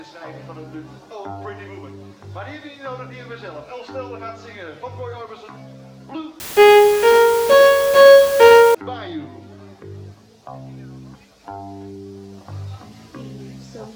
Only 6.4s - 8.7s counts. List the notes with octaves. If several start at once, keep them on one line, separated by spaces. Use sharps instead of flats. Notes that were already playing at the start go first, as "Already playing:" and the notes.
G#4
A#4
C#5
C#5
A#4